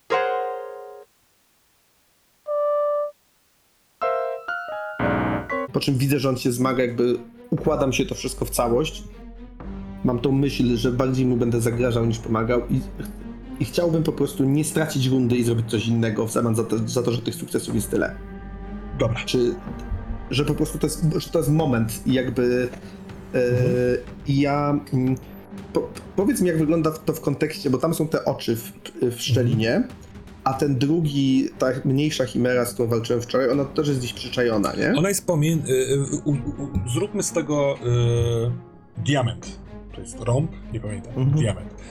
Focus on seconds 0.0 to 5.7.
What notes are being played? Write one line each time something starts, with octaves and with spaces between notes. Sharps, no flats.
G#4 A#4 C5 C#5 F#5
D5
A#4 C5 E5 F5 C6 E6
F5 F6 F#6
D#5 G#5
B1 E2 G#2 C#4 D5 F#6
C4 A#4 C#5 C6 C#6 B6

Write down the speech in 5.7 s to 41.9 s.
Po czym widzę, że on się zmaga, jakby układam się to wszystko w całość. Mam tą myśl, że bardziej mu będę zagrażał niż pomagał i, i chciałbym po prostu nie stracić rundy i zrobić coś innego w zamian za to, za to że tych sukcesów jest tyle. Dobra. Czy, że po prostu to jest, że to jest moment i jakby e, i ja mm, po, powiedz mi jak wygląda to w kontekście, bo tam są te oczy w, w szczelinie a ten drugi, ta mniejsza chimera, z którą walczyłem wczoraj, ona też jest gdzieś przyczajona, nie? Ona jest pomiędzy. zróbmy z tego y, diament. To jest rąb, nie pamiętam. Mhm. Diament.